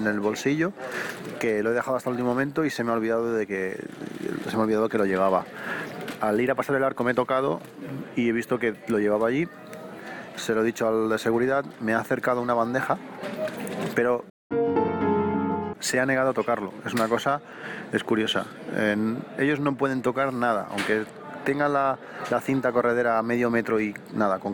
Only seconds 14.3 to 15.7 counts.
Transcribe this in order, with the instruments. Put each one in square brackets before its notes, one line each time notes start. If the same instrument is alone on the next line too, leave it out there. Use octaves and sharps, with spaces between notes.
[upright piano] C#3 A#3 A#4
F#2
A3 A4
F3
F#2 G#3 G#4
C#3
F#2
F3